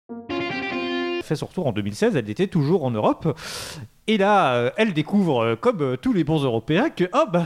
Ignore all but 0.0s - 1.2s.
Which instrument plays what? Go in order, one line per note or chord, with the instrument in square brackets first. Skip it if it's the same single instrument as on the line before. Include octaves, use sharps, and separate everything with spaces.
[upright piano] A#3
[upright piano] C#4 [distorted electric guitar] F4
[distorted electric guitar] F4
[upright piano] C4 [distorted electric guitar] G4
[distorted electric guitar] G4
[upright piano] C4 [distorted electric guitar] F4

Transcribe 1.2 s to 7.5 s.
fait son retour en 2016, elle était toujours en Europe. Et là, euh, elle découvre, euh, comme euh, tous les bons Européens, que oh, bah,